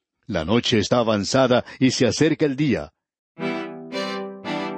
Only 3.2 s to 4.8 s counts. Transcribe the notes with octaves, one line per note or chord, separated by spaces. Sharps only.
E3 G3 B3 E4
G3 C4 G4 B4 D5
E3 G3 B3 D4